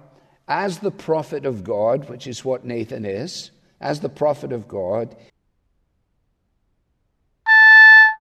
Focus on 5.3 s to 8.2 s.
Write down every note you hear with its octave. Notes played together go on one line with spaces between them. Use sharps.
A5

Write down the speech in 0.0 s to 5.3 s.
as the prophet of God, which is what Nathan is, as the prophet of God,